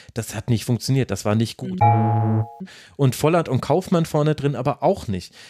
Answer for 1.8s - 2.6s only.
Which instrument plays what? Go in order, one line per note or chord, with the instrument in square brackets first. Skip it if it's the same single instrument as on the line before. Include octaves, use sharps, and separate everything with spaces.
[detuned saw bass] A2 [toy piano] A#4 F5 G#5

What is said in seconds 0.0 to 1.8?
das hat nicht funktioniert, das war nicht gut.